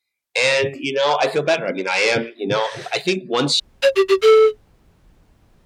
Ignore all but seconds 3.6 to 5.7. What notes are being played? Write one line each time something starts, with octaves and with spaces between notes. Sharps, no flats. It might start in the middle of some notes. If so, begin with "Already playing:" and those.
C#5
G4
G4
A4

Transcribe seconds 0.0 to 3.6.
and you know i feel better i mean i am you know i think once